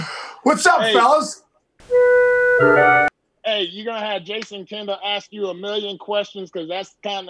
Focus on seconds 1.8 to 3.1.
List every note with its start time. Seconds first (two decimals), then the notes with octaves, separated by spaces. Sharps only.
1.91 B4
2.59 C3 D4 G#4 A#4 E5 F6
2.76 D5 F#5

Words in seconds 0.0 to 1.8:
What's up, hey, fellas?